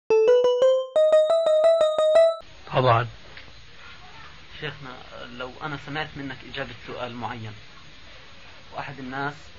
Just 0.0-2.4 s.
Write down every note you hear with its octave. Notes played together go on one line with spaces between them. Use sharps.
A4
B4
B4
C5
D#5
D#5
E5
D#5
E5
D#5
D#5
E5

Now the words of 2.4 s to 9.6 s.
طبعا. شيخنا لو أنا سمعت منك إجابة سؤال معين وأحد الناس